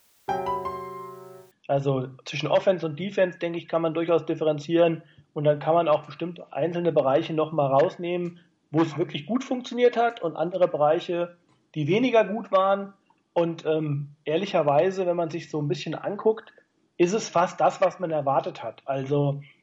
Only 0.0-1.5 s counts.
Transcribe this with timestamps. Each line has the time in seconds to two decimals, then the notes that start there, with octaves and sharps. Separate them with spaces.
0.28 C3 F#3 G5
0.46 B5
0.65 C6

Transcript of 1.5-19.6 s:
Also zwischen Offense und Defense, denke ich, kann man durchaus differenzieren und dann kann man auch bestimmt einzelne Bereiche nochmal rausnehmen, wo es wirklich gut funktioniert hat und andere Bereiche, die weniger gut waren. Und ähm, ehrlicherweise, wenn man sich so ein bisschen anguckt, ist es fast das, was man erwartet hat. Also